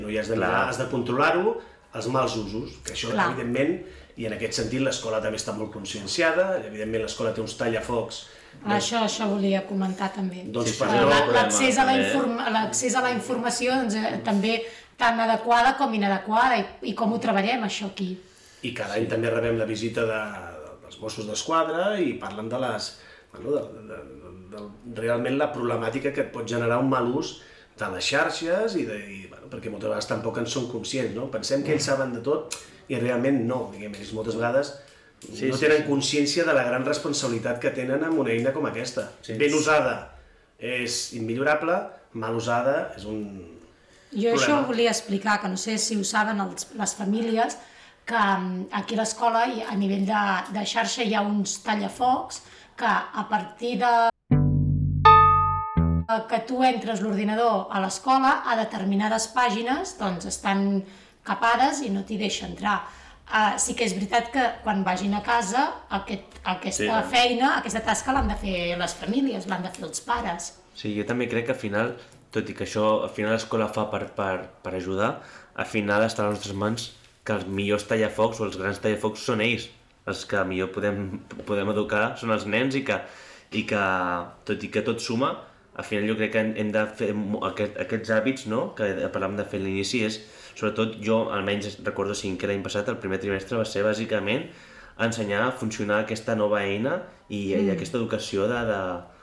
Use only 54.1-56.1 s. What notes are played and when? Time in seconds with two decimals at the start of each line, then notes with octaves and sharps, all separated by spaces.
54.31 F#1 D3 B3
55.05 A4 A5 D#6
55.77 E2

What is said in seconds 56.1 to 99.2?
que tu entres l'ordinador a l'escola, a determinades pàgines doncs estan capades i no t'hi deixa entrar. Uh, sí que és veritat que quan vagin a casa aquest, aquesta Sí. feina, aquesta tasca l'han de fer les famílies, l'han de fer els pares. Sí, jo també crec que al final, tot i que això al final l'escola fa per, per, per ajudar, al final està a les nostres mans que els millors tallafocs o els grans tallafocs són ells. Els que millor podem, podem educar són els nens i que, i que tot i que tot suma, al final jo crec que hem de fer aquest, aquests hàbits, no?, que parlàvem de fer a l'inici, és, sobretot jo, almenys recordo que l'any passat, el primer trimestre va ser bàsicament ensenyar a funcionar aquesta nova eina i, mm. i aquesta educació de, de,